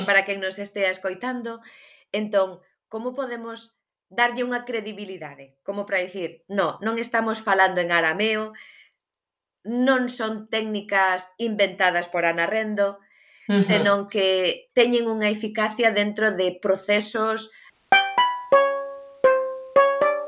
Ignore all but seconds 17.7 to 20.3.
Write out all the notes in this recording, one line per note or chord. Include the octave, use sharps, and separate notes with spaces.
G5
B5
C#5
C5
C#5
D5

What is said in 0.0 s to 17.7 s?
se para quen nos estea escoitando. Entón, como podemos darlle unha credibilidade? Como para dicir, no, non estamos falando en arameo, non son técnicas inventadas por Ana Rendo, uh -huh. senón que teñen unha eficacia dentro de procesos